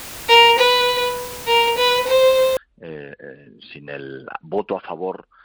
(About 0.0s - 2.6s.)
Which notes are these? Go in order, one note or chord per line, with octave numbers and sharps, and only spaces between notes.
A#4
B4
A#4
B4
C5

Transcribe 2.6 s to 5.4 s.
eh, eh, sin el voto a favor